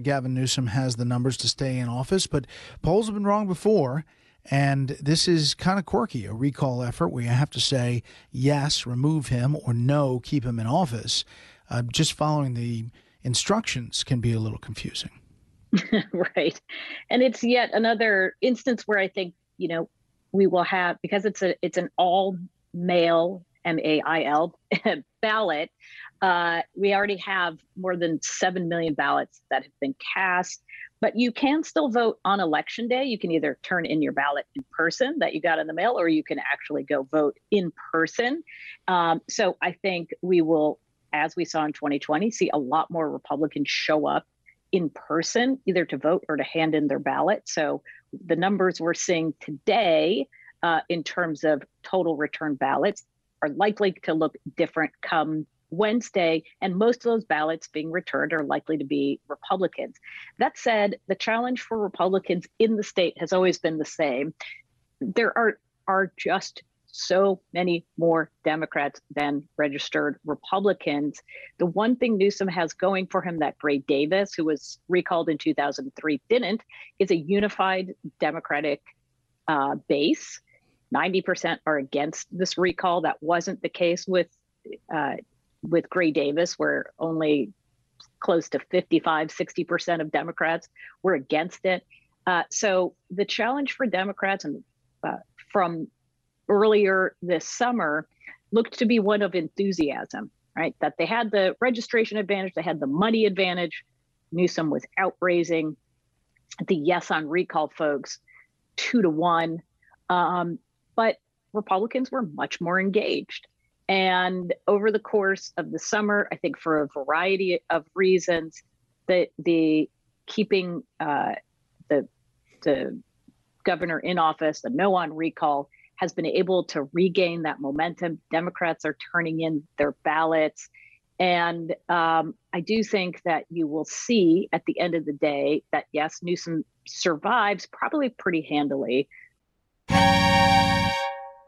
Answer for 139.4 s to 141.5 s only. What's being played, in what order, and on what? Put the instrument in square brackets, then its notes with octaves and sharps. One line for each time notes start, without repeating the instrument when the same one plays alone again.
[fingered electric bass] A1 F#2 [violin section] C#5 G5 A#5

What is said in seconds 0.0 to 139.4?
Gavin Newsom has the numbers to stay in office, but polls have been wrong before. And this is kind of quirky, a recall effort where you have to say yes, remove him, or no, keep him in office. Uh, just following the instructions can be a little confusing. right. And it's yet another instance where I think, you know, we will have because it's a it's an all male M A I L ballot. Uh, we already have more than seven million ballots that have been cast. But you can still vote on election day. You can either turn in your ballot in person that you got in the mail, or you can actually go vote in person. Um, so I think we will, as we saw in 2020, see a lot more Republicans show up in person, either to vote or to hand in their ballot. So the numbers we're seeing today uh, in terms of total return ballots are likely to look different come Wednesday, and most of those ballots being returned are likely to be Republicans. That said, the challenge for Republicans in the state has always been the same. There are are just so many more Democrats than registered Republicans. The one thing Newsom has going for him that Gray Davis, who was recalled in 2003, didn't, is a unified Democratic uh, base. 90% are against this recall. That wasn't the case with uh, with Gray Davis, where only close to 55, 60% of Democrats were against it. Uh, so the challenge for Democrats and uh, from earlier this summer looked to be one of enthusiasm, right? That they had the registration advantage, they had the money advantage. Newsom was outraising the yes on recall folks two to one. Um, but Republicans were much more engaged. And over the course of the summer, I think for a variety of reasons, that the keeping uh, the the governor in office, the no on recall, has been able to regain that momentum. Democrats are turning in their ballots. And um, I do think that you will see at the end of the day that, yes, Newsom survives probably pretty handily,